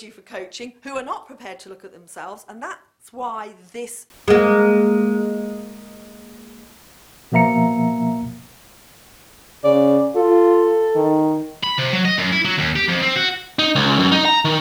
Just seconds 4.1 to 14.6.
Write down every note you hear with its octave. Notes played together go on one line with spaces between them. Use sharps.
G#3 A#3
B2 F3 A#3 E5 A#5 C#7
C#3 D5
F4 A4
D#3
B5
C3
F#3
D#5
F#2
E4
F#3
D#2
G4
F2
C4
F#4
D#4
C#2
F#2
D#4
A#5
D#3